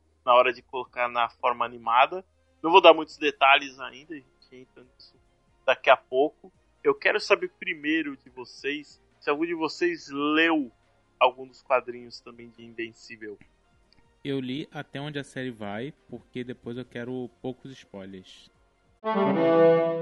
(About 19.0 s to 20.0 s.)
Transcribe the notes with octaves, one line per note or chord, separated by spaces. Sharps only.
A3
G3
C#3
E3